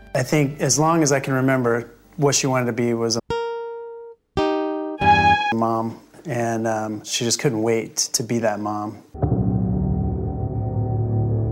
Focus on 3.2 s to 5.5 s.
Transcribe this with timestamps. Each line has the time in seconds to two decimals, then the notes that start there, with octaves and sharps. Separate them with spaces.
3.30 A#4
4.37 D#4 G4
5.01 E2 G2 G3 G#5